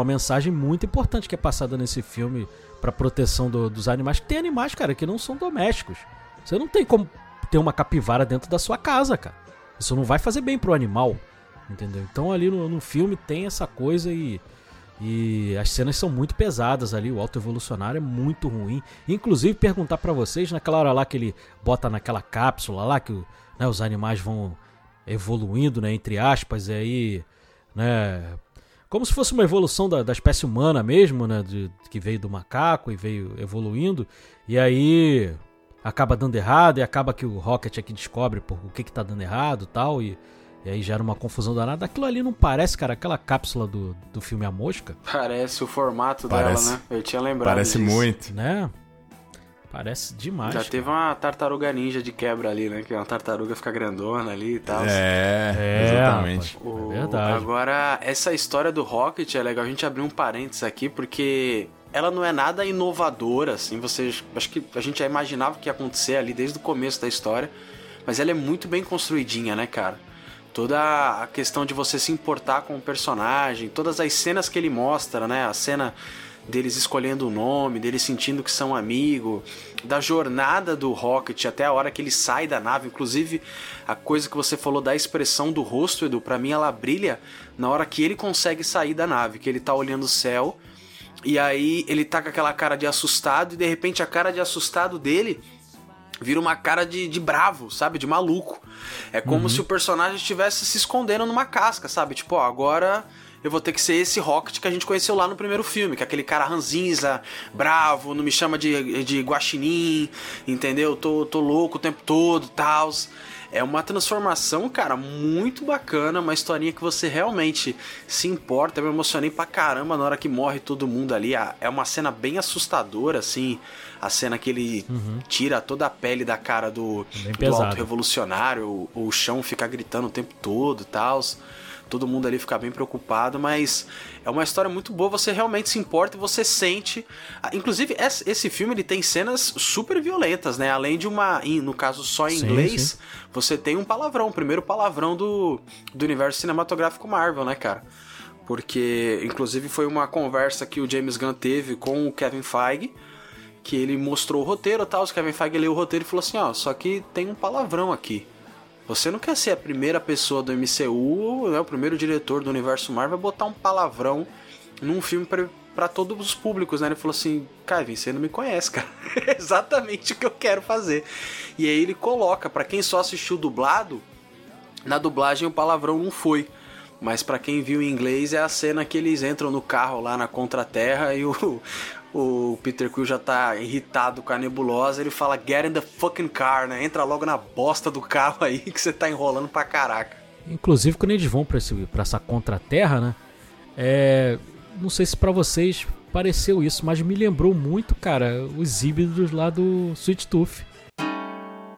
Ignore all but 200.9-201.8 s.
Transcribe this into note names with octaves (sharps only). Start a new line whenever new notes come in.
G3 A3 C#4 D#4